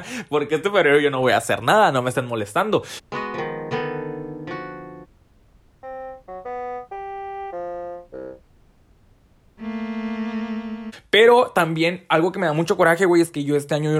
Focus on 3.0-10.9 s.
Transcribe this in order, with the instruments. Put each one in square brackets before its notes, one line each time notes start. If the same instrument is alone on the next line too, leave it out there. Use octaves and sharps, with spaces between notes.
[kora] G#3 B3 F#4 D#5
D#3 F3
D3 D#3 B3 A4
F3 F#4
[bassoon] C4
F#3
B3
G4
F3
C2
[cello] A3 A#3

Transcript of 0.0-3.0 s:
Porque este febrero yo no voy a hacer nada, no me estén molestando.